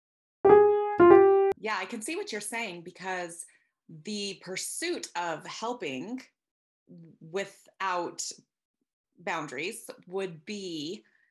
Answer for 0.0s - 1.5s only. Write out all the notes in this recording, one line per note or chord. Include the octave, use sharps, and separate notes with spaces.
G4
G#4
F4
G4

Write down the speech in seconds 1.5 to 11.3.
yeah, I can see what you're saying because the pursuit of helping without boundaries would be